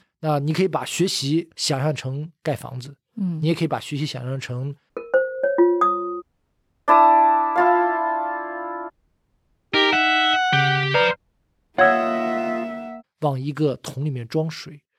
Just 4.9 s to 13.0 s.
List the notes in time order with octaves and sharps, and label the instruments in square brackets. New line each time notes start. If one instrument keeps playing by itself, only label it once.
[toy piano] A#4
C5
C#5
F4
D#6
[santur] D4 E4 A5 D#6
E4 F4 F5
[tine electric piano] D#4 [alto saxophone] G4 [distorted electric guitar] A#4
[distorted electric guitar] E5 [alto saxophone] F#5
[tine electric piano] C#3 [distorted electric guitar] G4
[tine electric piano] B4 D5 A#5 [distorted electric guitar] C5 F5
[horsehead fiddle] A#3 E5 [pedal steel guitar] F4 D#5 [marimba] C#5 G#6 [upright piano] F#5 E6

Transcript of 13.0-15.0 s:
往一个桶里面装水。